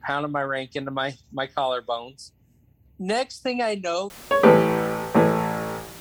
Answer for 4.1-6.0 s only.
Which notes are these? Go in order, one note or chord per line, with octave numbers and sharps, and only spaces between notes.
C#5
A1 A2 E3 G4 B4
A1 A2 E3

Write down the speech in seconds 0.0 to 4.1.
pounding my rank into my my collarbones. Next thing I know,